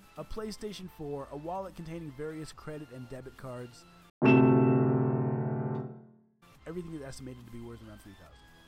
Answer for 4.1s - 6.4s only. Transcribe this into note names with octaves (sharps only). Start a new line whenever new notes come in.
D1 C3 A3 E7